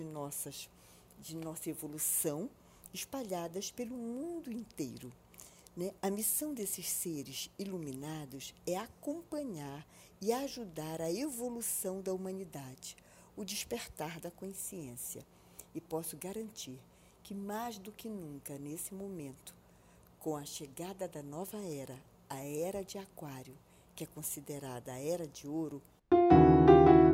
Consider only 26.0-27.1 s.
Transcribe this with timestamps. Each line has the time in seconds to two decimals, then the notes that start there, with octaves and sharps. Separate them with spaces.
26.12 F4
26.30 D#2 C#3 E3 E4 F#4
26.68 F4 G4
26.86 E4 F#4